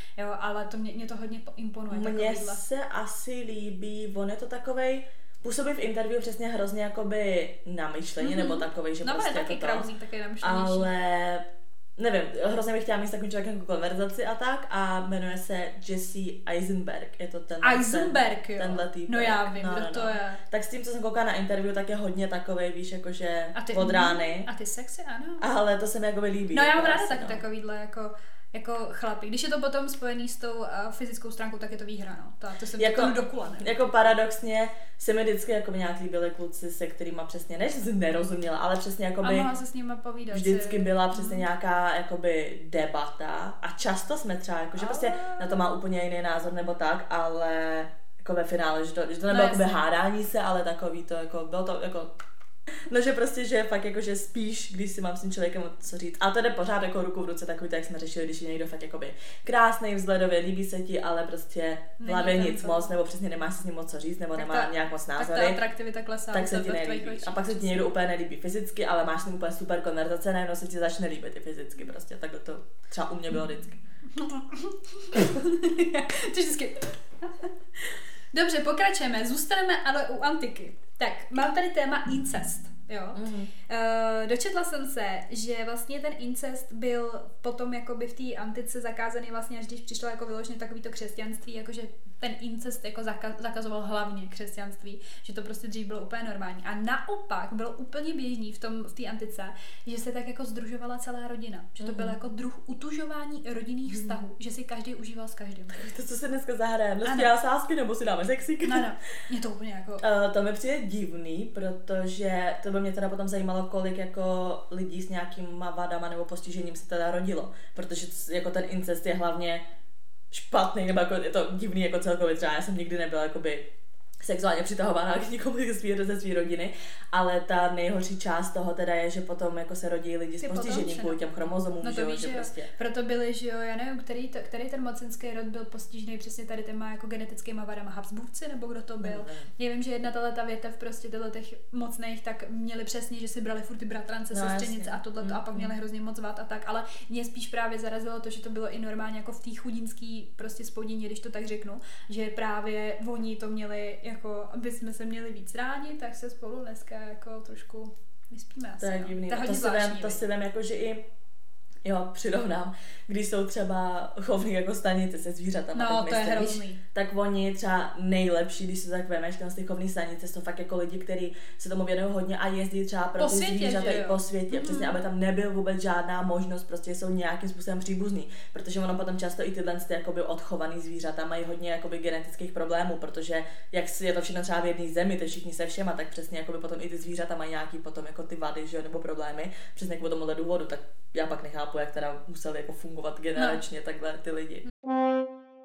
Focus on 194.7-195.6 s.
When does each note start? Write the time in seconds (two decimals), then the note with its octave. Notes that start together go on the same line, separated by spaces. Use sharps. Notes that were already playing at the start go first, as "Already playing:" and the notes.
194.85 C4